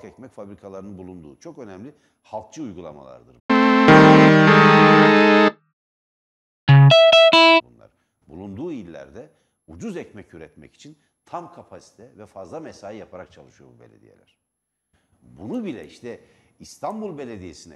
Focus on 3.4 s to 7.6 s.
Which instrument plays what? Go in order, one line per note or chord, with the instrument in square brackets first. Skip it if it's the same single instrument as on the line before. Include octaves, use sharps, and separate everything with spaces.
[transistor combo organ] A3 C4
[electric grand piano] D#3 G3
[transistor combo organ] G#3 D#4 A4
[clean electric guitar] C#3
E5
E5
E4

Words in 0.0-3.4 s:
ekmek fabrikalarının bulunduğu çok önemli halkçı uygulamalardır